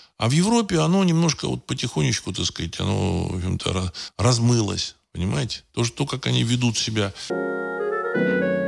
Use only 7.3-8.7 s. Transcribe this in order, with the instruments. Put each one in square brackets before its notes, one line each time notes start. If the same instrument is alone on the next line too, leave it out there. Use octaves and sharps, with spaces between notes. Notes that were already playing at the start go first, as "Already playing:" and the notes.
Already playing: [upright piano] F3 G#3 C#4 F#4 [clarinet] A#4
[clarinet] G#4
A4
A#4
[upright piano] F#2 D#3 F#3 A3 C4 [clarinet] B4
[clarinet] C#5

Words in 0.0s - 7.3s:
А в Европе оно немножко вот потихонечку, так сказать, оно, в общем-то, размылось. Понимаете? То, что, то, как они ведут себя,